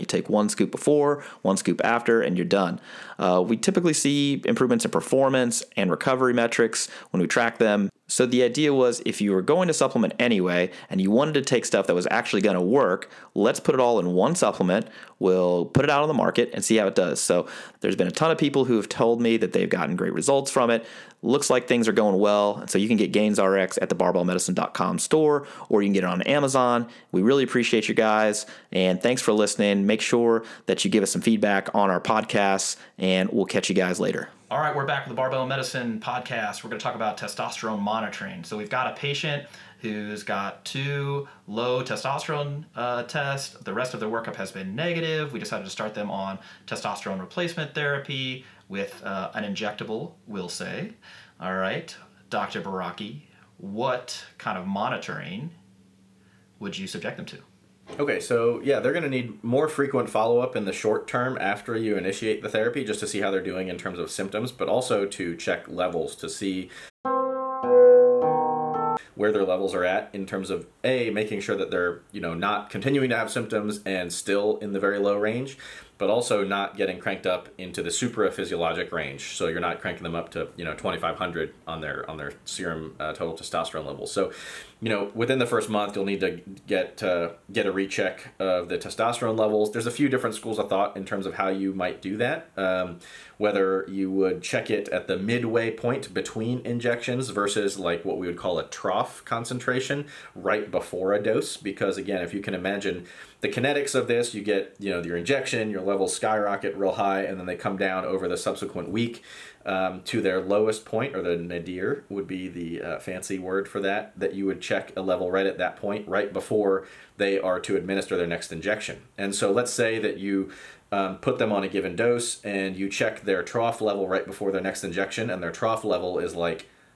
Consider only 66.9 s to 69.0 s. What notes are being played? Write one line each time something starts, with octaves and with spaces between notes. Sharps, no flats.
C4
B2
D#3
A4